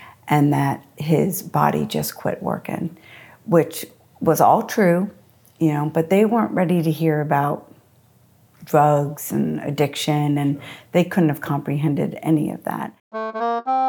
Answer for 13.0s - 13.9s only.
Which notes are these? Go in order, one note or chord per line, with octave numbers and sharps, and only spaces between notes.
A3
A3
A#3
C4